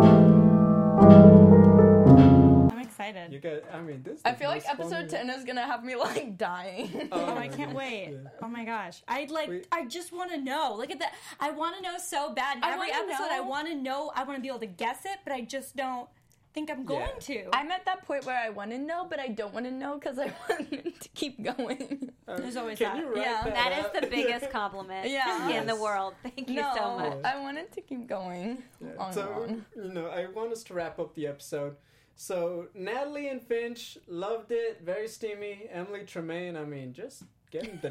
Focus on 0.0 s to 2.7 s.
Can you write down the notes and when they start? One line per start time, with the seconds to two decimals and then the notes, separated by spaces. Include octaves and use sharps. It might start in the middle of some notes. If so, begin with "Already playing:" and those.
Already playing: G#2 E3 A3 G4
0.97 G2 E3 G#3 G4
1.24 A4
1.51 A#4
1.78 A4
2.05 F2 C#3 F3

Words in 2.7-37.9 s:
I'm excited. You got. I mean, this. I feel like episode 10 is gonna have me like dying. Oh, I can't wait. Yeah. Oh my gosh. I like Wait. I just want to know. Look at that. I want to know so bad. In every wanna episode I want to know. I want to be able to guess it, but I just don't think I'm going Yeah. to. I'm at that point where I want to know, but I don't want to know because I want to keep going. There's always Can that. you write Yeah. that That up? is the biggest compliment Yeah. in the world. Thank you no, so much. I wanted to keep going. on so on. you know i want us to wrap up the episode so natalie and finch loved it very steamy emily tremaine i mean just getting the